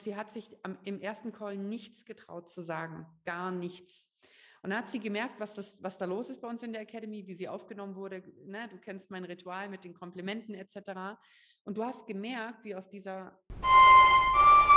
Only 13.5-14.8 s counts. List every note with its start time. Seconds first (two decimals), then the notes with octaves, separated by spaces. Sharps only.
13.67 C6
14.36 D6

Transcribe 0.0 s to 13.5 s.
sie hat sich am, im ersten Call nichts getraut zu sagen, gar nichts. Und dann hat sie gemerkt, was, das, was da los ist bei uns in der Academy, wie sie aufgenommen wurde. Ne? Du kennst mein Ritual mit den Komplimenten etc. Und du hast gemerkt, wie aus dieser